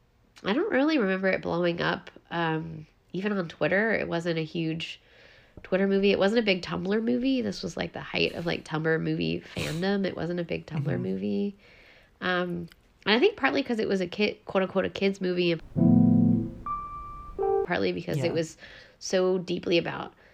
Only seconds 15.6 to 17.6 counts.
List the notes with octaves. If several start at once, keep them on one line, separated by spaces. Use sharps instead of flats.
A2 D3 F3 A3 B3 E4
D6
G4 A4 G5